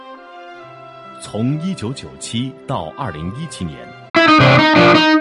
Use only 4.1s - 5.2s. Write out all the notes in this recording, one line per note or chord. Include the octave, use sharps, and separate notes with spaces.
E4
D#4
C3 D4
D#4
F3 D4
D#4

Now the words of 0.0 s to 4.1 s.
从一九九七到二零一七年，